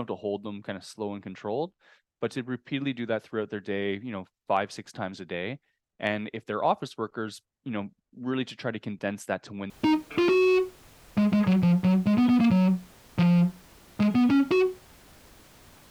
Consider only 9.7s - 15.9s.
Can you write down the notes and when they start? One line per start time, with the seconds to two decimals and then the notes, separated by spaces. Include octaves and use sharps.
9.84 D#4
10.18 F4
10.29 F#4
11.18 G#3
11.33 G#3
11.47 F#3
11.63 F3
11.84 F#3
12.06 G#3
12.18 B3
12.29 B3
12.40 A#3
12.51 F#3
13.19 F3
14.00 G#3
14.15 B3
14.30 C#4
14.51 F#4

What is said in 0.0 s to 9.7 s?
to hold them kind of slow and controlled, but to repeatedly do that throughout their day, you know five six times a day. And if they're office workers, you know really to try to condense that to when